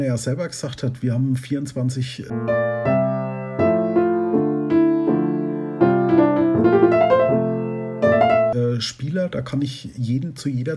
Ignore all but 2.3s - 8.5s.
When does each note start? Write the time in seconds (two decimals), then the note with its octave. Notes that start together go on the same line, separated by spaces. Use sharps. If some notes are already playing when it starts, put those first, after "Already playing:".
Already playing: A#2 A3
2.48 D5
2.85 C3 G3 E5
3.59 A2 F3 A3 E5
3.96 F4
4.33 D3 A3
4.70 E4
5.07 D3 F3 A3
5.81 C3 G3 F4
6.09 E4
6.18 D4
6.36 E4
6.54 A#2 F3 A3
6.64 F4
6.72 G4
6.82 F4
6.92 E5
7.01 F5
7.10 C5
7.19 E5
7.28 C3 F3 A3
8.02 A#2 A3 D5
8.12 E5
8.21 F5
8.30 E5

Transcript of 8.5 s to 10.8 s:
äh, Spieler, da kann ich jeden zu jeder